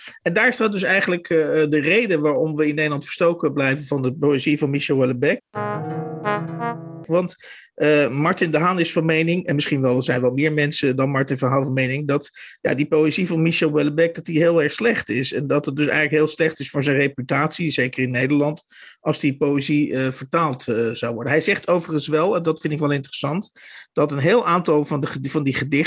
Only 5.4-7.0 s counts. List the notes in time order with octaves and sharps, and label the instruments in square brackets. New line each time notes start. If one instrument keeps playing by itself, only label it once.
[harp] A#2 C#3 [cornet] G#3
[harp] B2 D#3
D#3
C#3 E3
[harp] C#3 E3 [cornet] G#3
[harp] C#3 E3
C#3 E3
[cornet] A#3